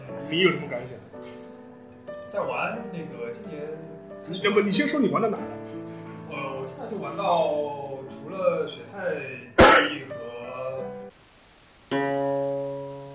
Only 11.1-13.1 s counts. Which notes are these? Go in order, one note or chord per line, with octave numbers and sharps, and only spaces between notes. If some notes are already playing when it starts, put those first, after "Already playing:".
C#3